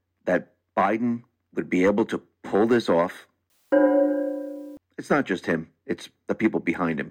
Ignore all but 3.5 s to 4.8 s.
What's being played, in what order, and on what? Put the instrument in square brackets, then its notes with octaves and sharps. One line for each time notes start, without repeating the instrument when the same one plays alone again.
[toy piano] D4 F4 C5 C#5 F#5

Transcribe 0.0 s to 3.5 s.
that Biden would be able to pull this off.